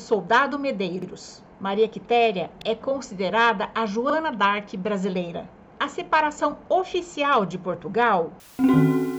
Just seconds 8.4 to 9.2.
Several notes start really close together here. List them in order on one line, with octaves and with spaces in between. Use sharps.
C4 C#4 F#4 D#3